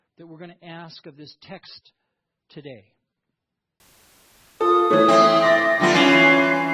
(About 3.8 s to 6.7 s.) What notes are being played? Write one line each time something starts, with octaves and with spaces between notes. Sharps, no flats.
F4 A4 D#6
E3 A3 C#5
C4 E5
C6 D6 A6 A#6
D3 G3 B3 F4
E3 C#4 F4 C7